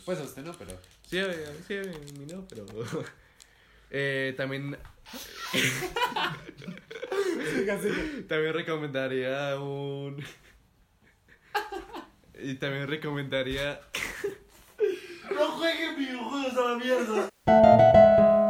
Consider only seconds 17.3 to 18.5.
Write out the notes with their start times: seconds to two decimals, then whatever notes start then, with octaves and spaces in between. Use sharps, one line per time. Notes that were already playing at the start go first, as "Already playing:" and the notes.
17.47 A3 E5 F#5
17.63 D#5 F5
17.71 A#2
17.79 E5 F#5
17.94 G#3 E5 F#5
18.18 G#3